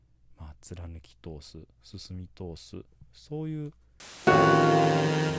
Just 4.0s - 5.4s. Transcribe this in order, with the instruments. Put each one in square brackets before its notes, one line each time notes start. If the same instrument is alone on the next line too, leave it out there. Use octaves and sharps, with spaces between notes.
[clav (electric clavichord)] A1 [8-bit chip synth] F2 D#3 [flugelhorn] F4 [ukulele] F#4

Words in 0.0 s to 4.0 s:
まあ、貫き通す進み通すそういう